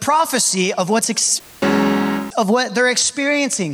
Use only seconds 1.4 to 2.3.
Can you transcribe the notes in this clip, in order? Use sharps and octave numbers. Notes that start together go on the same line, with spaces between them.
E2 F#3 G#3 C#4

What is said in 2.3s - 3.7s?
of what they're experiencing